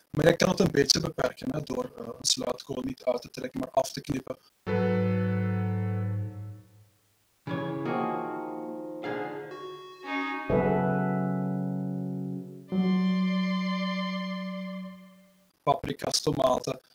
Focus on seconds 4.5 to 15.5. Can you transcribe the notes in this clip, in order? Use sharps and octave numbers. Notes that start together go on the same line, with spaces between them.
G#2 F#3 A4 B4
C#3 E3 C#5
D#3 F3 A#3 F#4 G#4
D3 G#4 F5
F#4
C#4 D#4
C#3 F#3 A4 B4 E5
F#3 D5 C6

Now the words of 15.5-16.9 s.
Paprika's, tomaten.